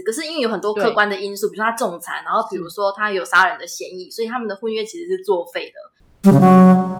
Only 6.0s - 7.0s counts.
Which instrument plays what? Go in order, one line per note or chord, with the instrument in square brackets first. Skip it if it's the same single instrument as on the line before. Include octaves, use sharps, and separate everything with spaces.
[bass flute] G3
C#3
F#3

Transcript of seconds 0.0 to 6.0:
可是因为有很多客观的因素，比如说他重残，然后比如说他有杀人的嫌疑，所以他们的婚约其实是作废的。